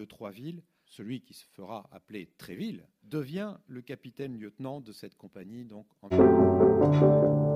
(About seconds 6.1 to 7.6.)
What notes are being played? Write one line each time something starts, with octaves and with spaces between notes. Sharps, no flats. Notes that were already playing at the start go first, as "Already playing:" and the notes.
Already playing: F#2
F#3 A3 C4 G4
F#2
F#3 A3 C4 G4
D3
A3 D4 G4
D3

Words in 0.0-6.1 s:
Troisville, celui qui se fera appeler Tréville, devient le capitaine-lieutenant de cette compagnie donc en